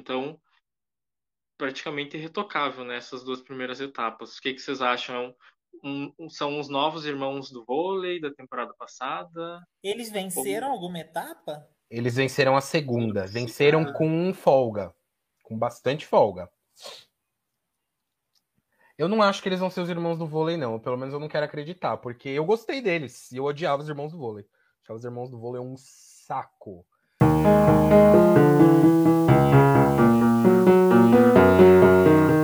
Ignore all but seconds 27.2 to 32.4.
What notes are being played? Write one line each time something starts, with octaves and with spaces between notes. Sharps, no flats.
D#2
G#3
D#2
G#3
F3
D3
E3
E3
E3
C#2
C#3
C#2
A#2
A#2
F#3
F#3
A#2
B3
F#2
F#3
F#2
D#3
D#3